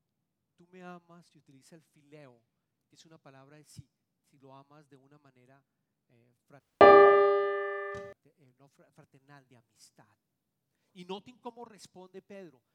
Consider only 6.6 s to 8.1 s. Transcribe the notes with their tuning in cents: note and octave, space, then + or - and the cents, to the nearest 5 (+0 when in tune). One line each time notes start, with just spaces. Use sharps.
G4 +40 D5 +0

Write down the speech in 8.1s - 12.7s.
eh, fraternal, de amistad. Y noten cómo responde Pedro.